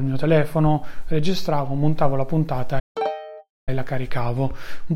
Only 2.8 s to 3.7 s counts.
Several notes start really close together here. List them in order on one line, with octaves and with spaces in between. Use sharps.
A4 G5 D#5